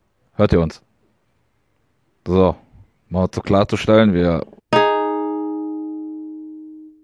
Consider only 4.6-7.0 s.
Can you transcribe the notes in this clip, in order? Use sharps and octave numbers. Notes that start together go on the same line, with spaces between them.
D#4 G#4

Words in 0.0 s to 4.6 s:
hört ihr uns? So, mal zu klarzustellen, wir